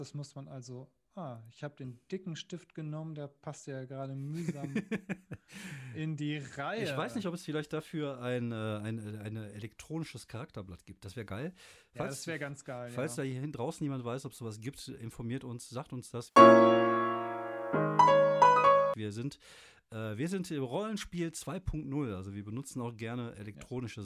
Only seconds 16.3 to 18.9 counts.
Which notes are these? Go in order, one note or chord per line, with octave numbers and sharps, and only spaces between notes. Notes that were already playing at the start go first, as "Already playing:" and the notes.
A#2 A#3 C#4 E4 C#5 C#6
D#3 G#3 D#4
B5
C#5 C#6
B4 B5
D#6
C#5 C#6